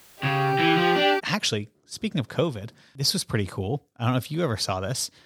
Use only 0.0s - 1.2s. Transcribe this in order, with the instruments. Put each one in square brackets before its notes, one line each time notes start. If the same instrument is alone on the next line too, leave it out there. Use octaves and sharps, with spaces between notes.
[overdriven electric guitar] C#3 [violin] G4
[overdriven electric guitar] E3
F3
D4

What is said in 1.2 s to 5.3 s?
Actually, speaking of COVID, this was pretty cool. I don't know if you ever saw this